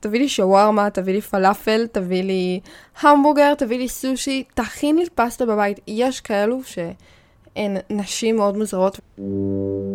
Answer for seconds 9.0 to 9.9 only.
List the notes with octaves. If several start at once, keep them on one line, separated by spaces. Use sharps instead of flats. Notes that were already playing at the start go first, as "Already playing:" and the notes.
G2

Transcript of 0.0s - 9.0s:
תביא לי שווארמה, תביא לי פלאפל, תביא לי המבורגר, תביא לי סושי, תכין לי פסטה בבית. יש כאלו ש... הן נשים מאוד מוזרות